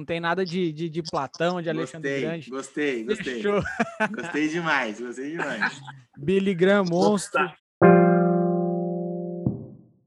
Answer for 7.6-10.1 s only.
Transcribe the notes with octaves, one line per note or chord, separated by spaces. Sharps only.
F3 G3 F4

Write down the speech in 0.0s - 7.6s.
Não tem nada de, de, de Platão, de Alexandre gostei, Grande. Gostei, gostei. Fechou. Gostei demais, gostei demais. Billy Graham, monstro.